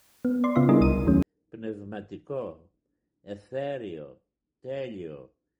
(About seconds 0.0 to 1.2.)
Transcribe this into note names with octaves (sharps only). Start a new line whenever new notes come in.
B3
D5 C6
C#3 B3 F4 E5 C6
G3 D4 E4 G#4 A#4 D#5
C2 D#5 D#7
D#2 D#3 F#3 A3 C#4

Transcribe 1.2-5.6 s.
πνευματικό, εθέριο, τέλειο,